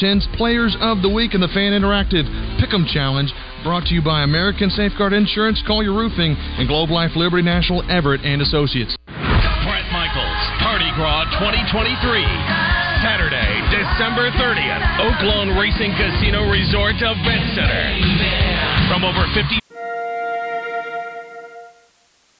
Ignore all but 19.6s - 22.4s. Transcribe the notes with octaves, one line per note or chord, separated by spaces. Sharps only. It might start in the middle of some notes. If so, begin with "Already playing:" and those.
A#4 F5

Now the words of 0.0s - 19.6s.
10s, players of the week, and the Fan Interactive Pick'em Challenge. Brought to you by American Safeguard Insurance, Call Your Roofing, and Globe Life Liberty National Everett and Associates. Bret Michaels, Party Gras 2023. Saturday, December 30th, Oaklawn Racing Casino Resort Event Center. From over 50